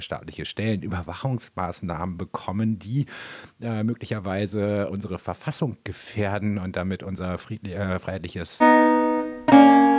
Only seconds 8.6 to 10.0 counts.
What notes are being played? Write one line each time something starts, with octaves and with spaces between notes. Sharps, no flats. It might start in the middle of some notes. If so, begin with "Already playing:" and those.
Already playing: B3 D#4
D#4
A#3 C#4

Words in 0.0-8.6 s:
staatliche Stellen Überwachungsmaßnahmen bekommen, die äh, möglicherweise unsere Verfassung gefährden und damit unser äh, freiheitliches